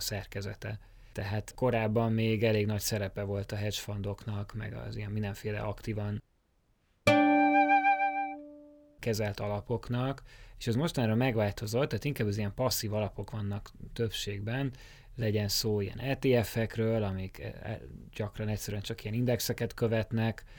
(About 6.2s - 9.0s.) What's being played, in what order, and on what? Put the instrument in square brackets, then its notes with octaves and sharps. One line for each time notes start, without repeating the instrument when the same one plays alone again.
[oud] D4 [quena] G5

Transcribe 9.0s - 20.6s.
kezelt alapoknak, és ez mostanra megváltozott, tehát inkább az ilyen passzív alapok vannak többségben, legyen szó ilyen ETF-ekről, amik e, e, gyakran egyszerűen csak ilyen indexeket követnek,